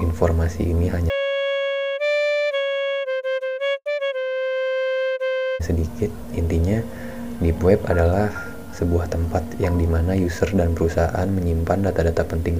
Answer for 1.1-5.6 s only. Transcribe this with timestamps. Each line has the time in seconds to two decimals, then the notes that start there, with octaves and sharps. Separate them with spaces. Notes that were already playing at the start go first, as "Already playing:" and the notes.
Already playing: C#5
1.99 D5
2.52 C#5
3.06 C5
3.23 C5
3.41 C5
3.60 C#5
3.86 D5
4.00 C#5
4.13 C5
5.20 C5